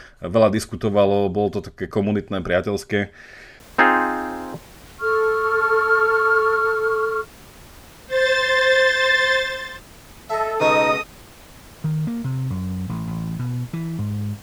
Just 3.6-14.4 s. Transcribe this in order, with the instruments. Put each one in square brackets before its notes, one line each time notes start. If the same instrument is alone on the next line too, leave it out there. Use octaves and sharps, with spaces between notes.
[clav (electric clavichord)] C4 D#4 F4 G#4 C5
[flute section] A4 C#6 F6
[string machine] C5 A6
[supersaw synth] A4 [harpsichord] D#5 E5
[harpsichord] C#2 B2 C#6 [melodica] D#4 [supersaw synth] D#5 [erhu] D#6
[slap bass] D#3
A#3
C3
F#2
A1
A1
B2
E3
G#2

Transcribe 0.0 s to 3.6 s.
veľa diskutovalo, bolo to také komunitné, priateľské.